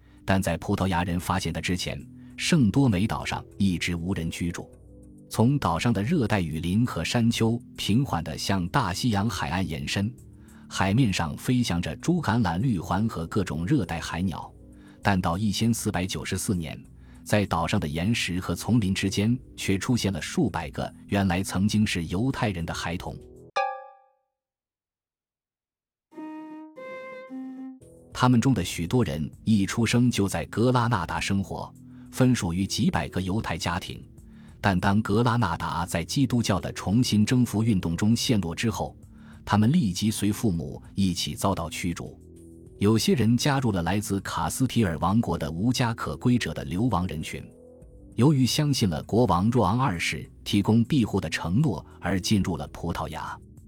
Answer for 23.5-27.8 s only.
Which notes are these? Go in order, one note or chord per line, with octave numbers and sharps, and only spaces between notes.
C5 C#5 G5 G#5 D6 G#6
D#4
C5
C4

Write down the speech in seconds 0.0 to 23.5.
但在葡萄牙人发现它之前，圣多美岛上一直无人居住。从岛上的热带雨林和山丘平缓地向大西洋海岸延伸，海面上飞翔着猪橄榄绿环和各种热带海鸟。但到一千四百九十四年。在岛上的岩石和丛林之间，却出现了数百个原来曾经是犹太人的孩童，